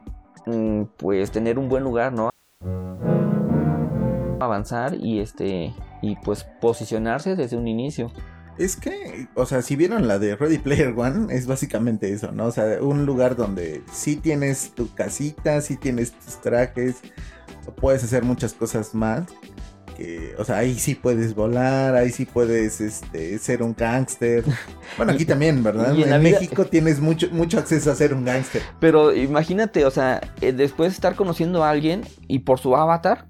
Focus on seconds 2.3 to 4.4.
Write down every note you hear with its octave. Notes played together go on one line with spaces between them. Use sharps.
F#2
A#2 D3 E3 F3 G#3
F2 D3 D#3 F3 A#3
B1 C3 F3 A3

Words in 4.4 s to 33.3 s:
Avanzar y este y pues posicionarse desde un inicio. Es que, o sea, si vieron la de Ready Player One, es básicamente eso, ¿no? O sea, un lugar donde sí tienes tu casita, sí tienes tus trajes, puedes hacer muchas cosas más. Que, o sea, ahí sí puedes volar, ahí sí puedes este, ser un gángster. Bueno, aquí también, ¿verdad? Y en en la vida- México tienes mucho, mucho acceso a ser un gángster. Pero imagínate, o sea, eh, después de estar conociendo a alguien y por su avatar,